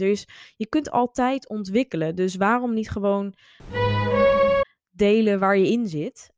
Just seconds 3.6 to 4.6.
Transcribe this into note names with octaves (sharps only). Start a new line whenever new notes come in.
G#2 G#3 B4
C#5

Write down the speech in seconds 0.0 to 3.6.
Dus je kunt altijd ontwikkelen. Dus waarom niet gewoon